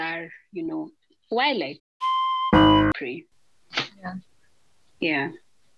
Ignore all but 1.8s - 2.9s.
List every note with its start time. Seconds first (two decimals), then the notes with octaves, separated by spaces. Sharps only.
2.01 C6
2.53 G#1 B5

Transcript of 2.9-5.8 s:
pray. Yeah. Yeah.